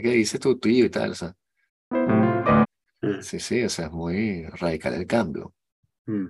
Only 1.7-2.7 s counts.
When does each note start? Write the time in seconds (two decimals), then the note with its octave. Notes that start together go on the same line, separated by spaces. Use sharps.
1.91 B3 E4 C5
2.06 A2 C3 F#3
2.23 F4
2.46 A1 D2 B4 D5 D#5 D6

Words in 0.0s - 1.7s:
que irse tu tuyo y tal, o sea.